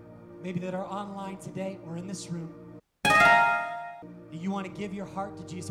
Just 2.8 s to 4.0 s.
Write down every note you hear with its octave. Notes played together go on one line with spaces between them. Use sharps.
G#5
D#5
E5
F5
A#5